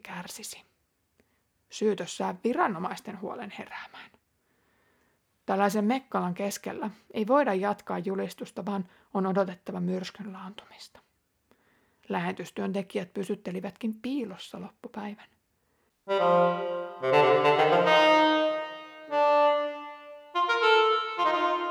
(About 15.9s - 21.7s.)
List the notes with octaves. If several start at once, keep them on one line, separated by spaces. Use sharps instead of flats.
G3
F3
C3
D3
C3
D3
D#3
F3
D#4
D4
F4
A#4
A4
F4
D#4
F4